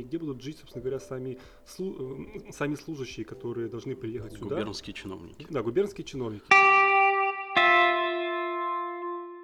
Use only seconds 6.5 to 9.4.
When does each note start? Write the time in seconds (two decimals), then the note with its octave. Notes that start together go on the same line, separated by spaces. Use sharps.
6.51 G4
7.57 F4 E5